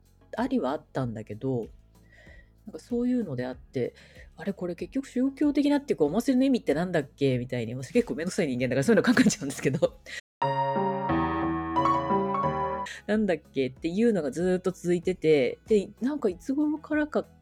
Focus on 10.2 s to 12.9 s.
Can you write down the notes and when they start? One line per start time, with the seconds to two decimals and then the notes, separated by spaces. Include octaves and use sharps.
10.42 C#3 A#5
10.76 G3
11.09 E2
11.42 E2
11.76 C#3 B5
11.85 C#6
11.94 B5
12.10 G3
12.34 C#6
12.43 D#2 B5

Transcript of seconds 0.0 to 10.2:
ありはあったんだけどなんかそういうのであって、あれこれ結局宗教的なっていうかお祭りの意味ってなんだっけ？みたいに、私結構めんどくさい人間だからそういうの考えちゃうんですけど、